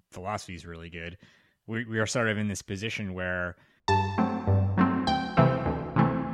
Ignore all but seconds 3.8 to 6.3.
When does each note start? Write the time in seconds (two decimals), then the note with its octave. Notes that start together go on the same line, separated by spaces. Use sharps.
3.88 G2 A5
4.18 F#3 A3 C4
4.47 G2
4.77 F#3 A3 C4
5.07 D2 G5
5.37 C3 E3 A3 C4
5.66 D2
5.96 C3 E3 A3 C4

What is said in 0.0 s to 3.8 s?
philosophy is really good. We we are sort of in this position where